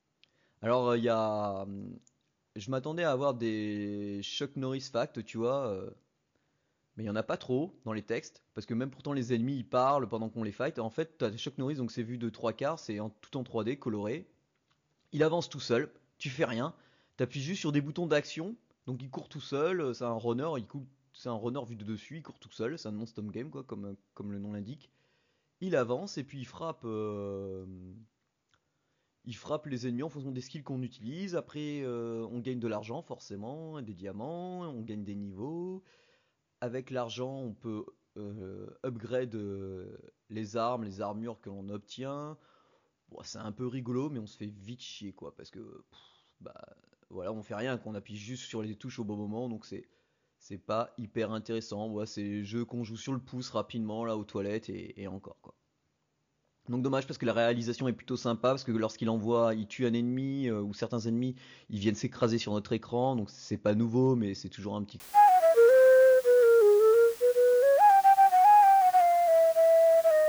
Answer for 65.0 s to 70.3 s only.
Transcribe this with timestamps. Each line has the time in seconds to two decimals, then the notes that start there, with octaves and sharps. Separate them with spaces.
65.15 G#5
65.29 F#5
65.41 E5
65.56 A#4
65.69 C5
66.25 B4
66.43 A#4
66.61 G#4
66.80 A4
66.94 A#4
67.21 B4
67.35 B4
67.63 C#5
67.79 G#5
67.90 G5
68.04 G5
68.17 G5
68.31 F#5
68.45 G#5
68.63 G5
68.82 F#5
68.93 F#5
69.00 F5
69.28 E5
69.55 E5
70.04 E5
70.11 D#5